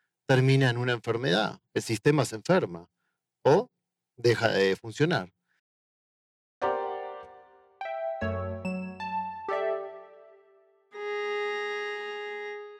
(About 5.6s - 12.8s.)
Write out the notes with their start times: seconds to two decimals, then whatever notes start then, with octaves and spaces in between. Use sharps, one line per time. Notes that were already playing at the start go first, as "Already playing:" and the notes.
6.62 G4 A#4 C5 D5 F#5
7.81 E5 G5
8.21 F#2 A3 C#5 E6
8.65 F#3 E7
9.00 A5
9.48 G4 A4 D5 E5
10.96 G#4 A#5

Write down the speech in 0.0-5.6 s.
termina en una enfermedad. El sistema se enferma o deja de funcionar.